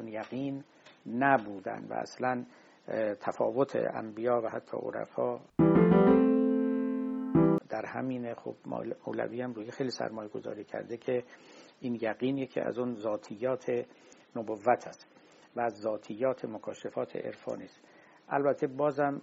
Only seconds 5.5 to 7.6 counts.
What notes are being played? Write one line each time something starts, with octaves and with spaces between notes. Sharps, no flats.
E3 G3
F3 A3
G3 B3
A3 C4
E3 G3